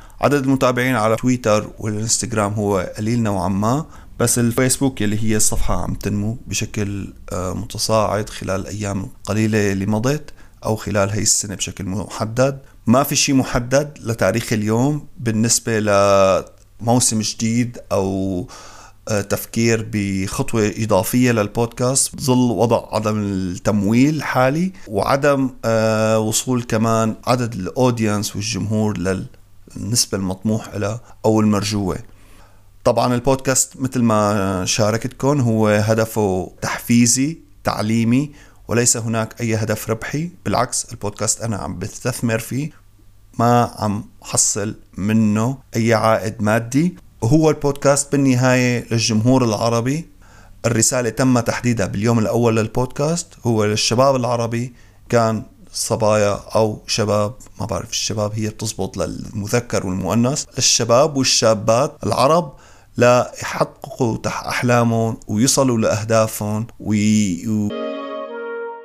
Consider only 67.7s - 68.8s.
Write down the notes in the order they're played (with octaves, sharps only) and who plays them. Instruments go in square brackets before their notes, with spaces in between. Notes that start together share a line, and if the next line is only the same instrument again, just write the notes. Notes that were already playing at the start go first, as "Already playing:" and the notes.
Already playing: [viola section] A#3 C#4 G#4 D#5
[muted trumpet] C#5
A#4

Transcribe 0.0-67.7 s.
عدد المتابعين على تويتر والإنستغرام هو قليل نوعا ما بس الفيسبوك اللي هي الصفحة عم تنمو بشكل آه، متصاعد خلال الأيام القليلة اللي مضت أو خلال هي السنة بشكل محدد. ما في شيء محدد لتاريخ اليوم بالنسبة لموسم جديد أو تفكير بخطوة إضافية للبودكاست. ظل وضع عدم التمويل الحالي وعدم آه، وصول كمان عدد الأودينس والجمهور للنسبة المطموح لها أو المرجوة طبعا البودكاست مثل ما شاركتكم هو هدفه تحفيزي تعليمي وليس هناك أي هدف ربحي. بالعكس البودكاست أنا عم بستثمر فيه. ما عم حصل منه أي عائد مادي. وهو البودكاست بالنهاية للجمهور العربي. الرسالة تم تحديدها باليوم الأول للبودكاست. هو للشباب العربي. كان صبايا أو شباب ما بعرف الشباب هي بتزبط للمذكر والمؤنث. للشباب والشابات العرب ليحققوا أحلامهم ويصلوا لأهدافهم وي...